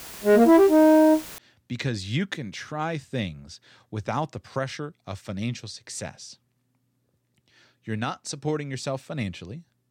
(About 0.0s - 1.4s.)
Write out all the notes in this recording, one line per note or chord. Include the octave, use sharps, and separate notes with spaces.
G#3
A#3
E4
G4
D#4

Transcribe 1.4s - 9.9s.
because you can try things without the pressure of financial success. You're not supporting yourself financially